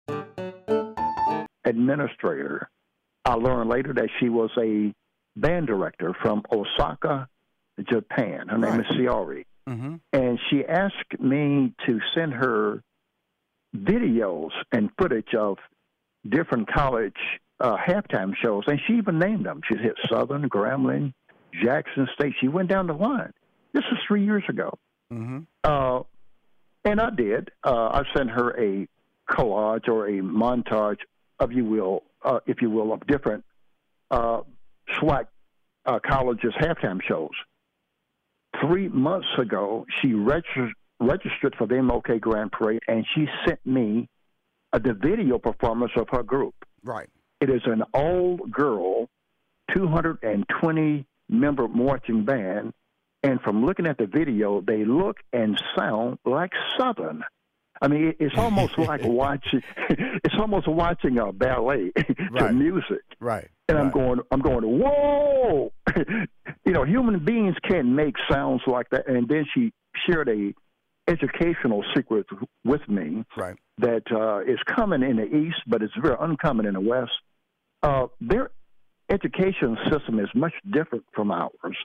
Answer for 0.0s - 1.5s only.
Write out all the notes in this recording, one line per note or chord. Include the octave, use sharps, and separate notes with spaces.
D3 G3
F#3
A3 D4 A4
D#2 A5
A5
D#3 A3 D#4 G4